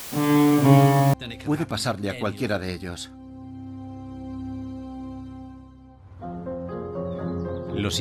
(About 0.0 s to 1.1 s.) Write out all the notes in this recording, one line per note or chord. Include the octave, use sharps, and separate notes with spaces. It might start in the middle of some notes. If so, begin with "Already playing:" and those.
D3
C#3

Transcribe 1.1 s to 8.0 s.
puede pasarle a cualquiera de ellos. Los